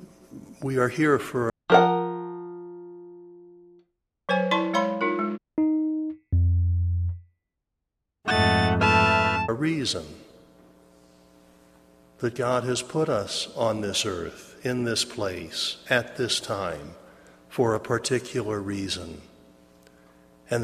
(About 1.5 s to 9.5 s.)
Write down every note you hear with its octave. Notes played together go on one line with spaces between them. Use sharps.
F3 A#4 F#5
F#3 B4 C5 G#5
E4 D5 A5 C6 C#6
G#3 C#5 F5 B5 C6
D#4 F4 A#4
G#3
D#4
F2
F2 G#2 A3 D#5 F#5 A6
A3 B4 E5 A5 F6